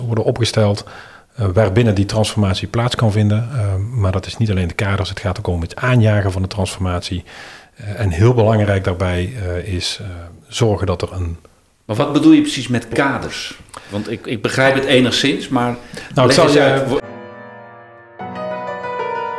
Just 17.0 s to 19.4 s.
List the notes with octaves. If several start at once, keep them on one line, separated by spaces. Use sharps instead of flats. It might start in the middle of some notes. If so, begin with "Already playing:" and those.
Already playing: A#2 G#3 B3 D5
B2 F#3 B3 F#5
D#5
B4
D5
B4
A#4
B4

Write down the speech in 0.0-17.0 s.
worden opgesteld eh, waarbinnen die transformatie plaats kan vinden. Maar dat is niet alleen de kaders, het gaat ook om het aanjagen van de transformatie. En heel belangrijk daarbij is zorgen dat er een Maar wat bedoel je precies met kaders? Want ik, ik begrijp het enigszins, maar Nou, ik zal je, uit.